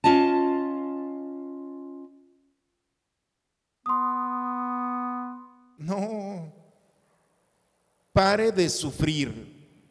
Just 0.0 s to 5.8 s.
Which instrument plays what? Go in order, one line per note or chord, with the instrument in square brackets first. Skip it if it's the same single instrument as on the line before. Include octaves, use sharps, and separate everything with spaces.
[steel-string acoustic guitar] C#4 F4 D#5 A5
[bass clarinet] B3 [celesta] C6 D#6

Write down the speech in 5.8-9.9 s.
No. Pare de sufrir.